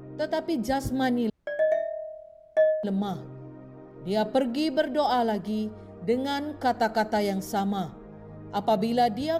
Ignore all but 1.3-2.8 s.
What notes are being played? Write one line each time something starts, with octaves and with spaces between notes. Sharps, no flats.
D5
D#5
E5
D#5